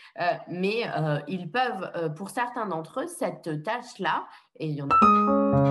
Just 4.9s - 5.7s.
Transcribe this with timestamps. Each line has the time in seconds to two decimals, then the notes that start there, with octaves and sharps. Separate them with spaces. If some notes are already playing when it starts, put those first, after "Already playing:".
4.91 E6
5.01 G#3 D#6
5.27 C#4
5.53 C#3